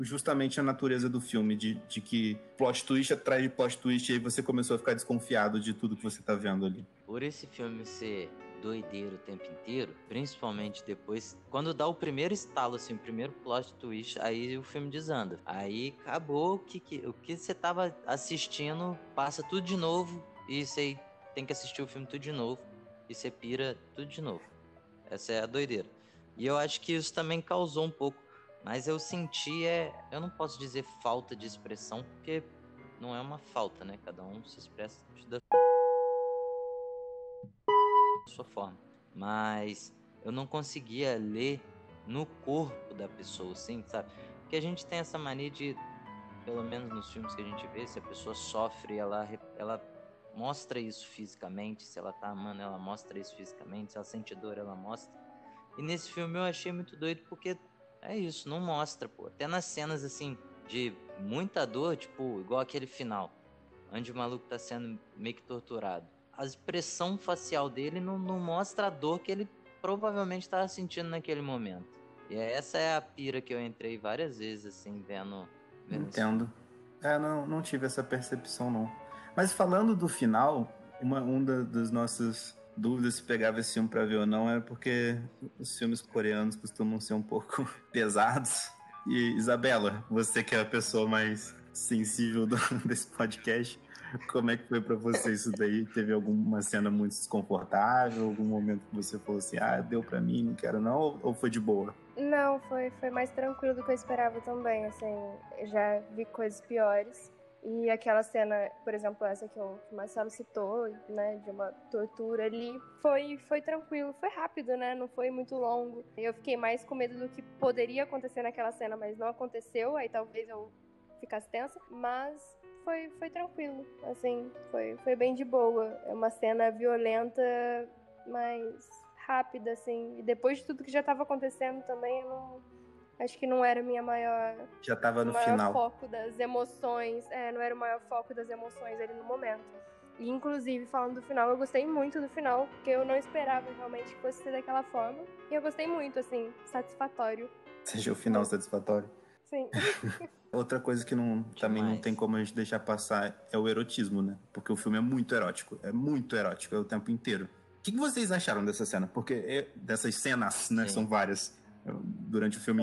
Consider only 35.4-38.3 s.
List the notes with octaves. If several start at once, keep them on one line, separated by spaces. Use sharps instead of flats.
B4 G#5
G#4 B5